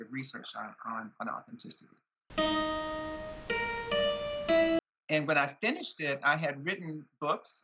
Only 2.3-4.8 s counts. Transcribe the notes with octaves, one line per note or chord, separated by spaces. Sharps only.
D#4
A#4
D5
E4